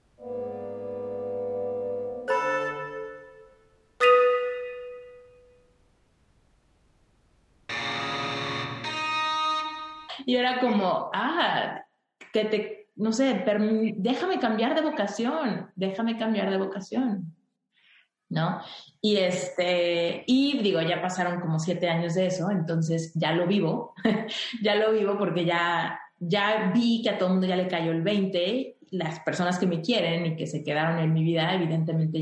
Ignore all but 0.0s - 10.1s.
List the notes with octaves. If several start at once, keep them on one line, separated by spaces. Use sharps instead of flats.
G#2 A#3 B3 B4 D5
D3 A4 C5 B5
B4 D#6 A6 B6 D#7 F7
A#2 C#3
D#4